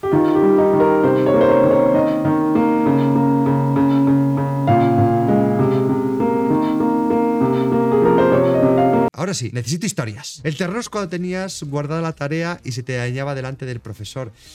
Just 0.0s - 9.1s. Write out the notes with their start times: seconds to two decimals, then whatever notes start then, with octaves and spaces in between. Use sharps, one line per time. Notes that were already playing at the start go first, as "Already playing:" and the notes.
0.03 G4
0.12 D#3 F4
0.35 G4
0.42 G3
0.58 D#4
0.73 D#3
0.80 A#4
1.03 C3 C5
1.26 C#5
1.34 A#3
1.41 C5
1.49 C#5
1.64 D#3
1.71 C#5
1.94 D#3 D#5
2.25 D#3
2.55 A#3
2.86 C#3
3.15 A#3
3.46 C#3
3.76 C#3
4.07 C#3
4.37 C#3
4.67 A#2 F5
4.98 A#2
5.28 G#3
5.59 C3
5.89 C3
6.20 A#3
6.50 D#3
6.80 A#3
7.10 A#3
7.41 C3
7.72 A#3
7.92 G#4
8.02 F3 A#4
8.18 C5
8.31 C3 C#5
8.54 D#5
8.63 C3
8.77 F5
8.93 A#3